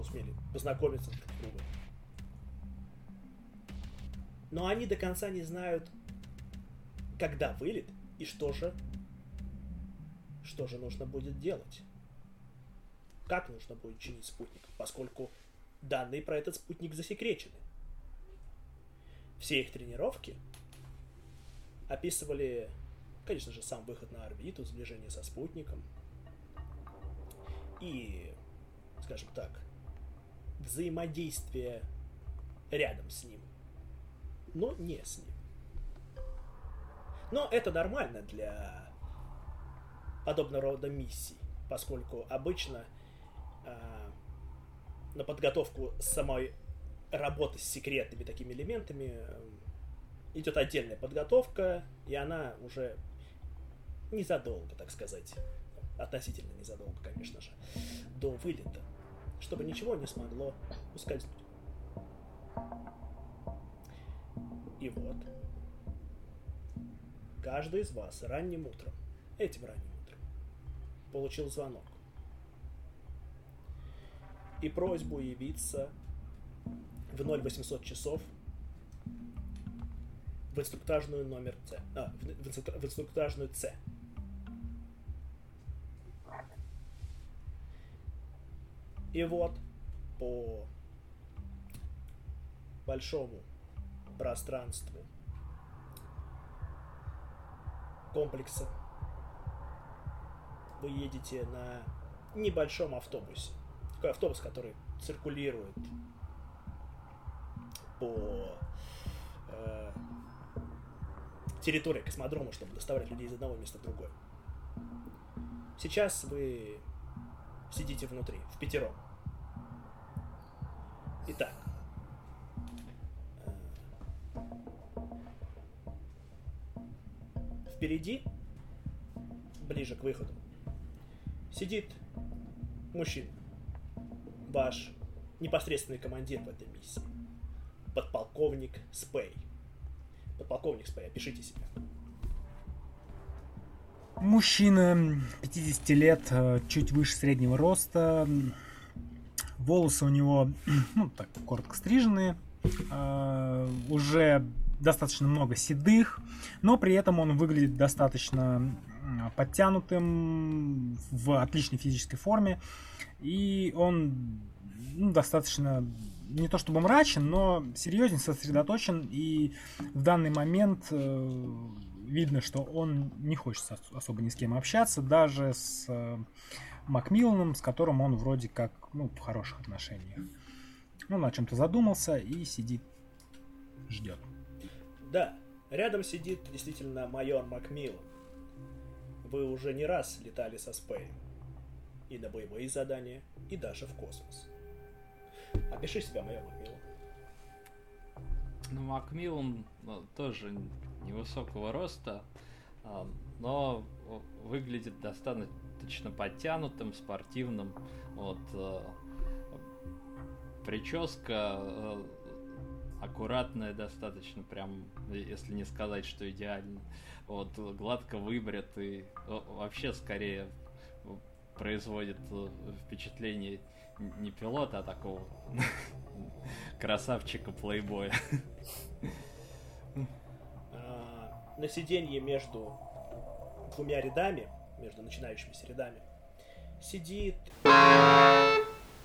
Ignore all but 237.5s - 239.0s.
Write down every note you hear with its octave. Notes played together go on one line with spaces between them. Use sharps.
C#3 A4 C6